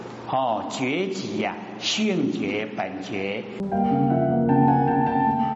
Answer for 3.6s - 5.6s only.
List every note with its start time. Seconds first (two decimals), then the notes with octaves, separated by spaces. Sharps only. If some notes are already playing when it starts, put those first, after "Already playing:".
Already playing: G3
3.72 A#3 F5 G5
3.91 C#3
4.10 F3 E5 F#5
4.30 A#3
4.49 C#3 G5 A5
4.68 A#3 F#5 G#5
4.87 C#3 G5 A5
5.06 C#3 G5 A5
5.26 A3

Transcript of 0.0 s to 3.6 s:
哦，觉即呀，性觉本觉，